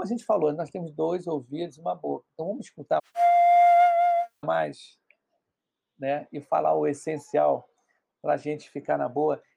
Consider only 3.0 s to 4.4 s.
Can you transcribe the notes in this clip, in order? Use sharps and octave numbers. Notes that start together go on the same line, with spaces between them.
F5